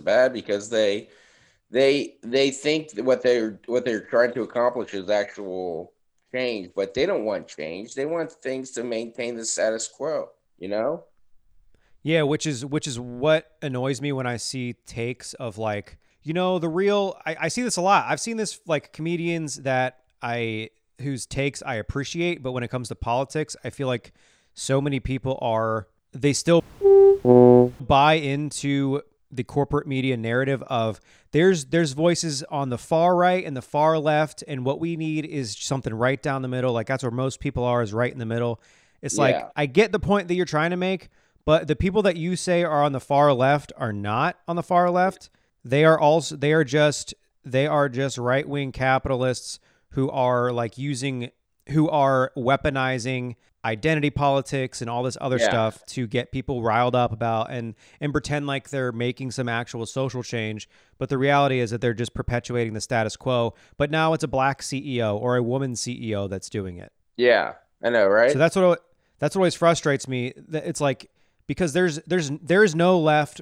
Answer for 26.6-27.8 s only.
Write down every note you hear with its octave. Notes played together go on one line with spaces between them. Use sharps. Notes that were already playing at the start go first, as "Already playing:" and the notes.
G4
B2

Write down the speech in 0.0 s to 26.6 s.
bad because they they they think what they're what they're trying to accomplish is actual change, but they don't want change. They want things to maintain the status quo. You know? Yeah, which is which is what annoys me when I see takes of like, you know, the real I, I see this a lot. I've seen this like comedians that I whose takes I appreciate, but when it comes to politics, I feel like so many people are they still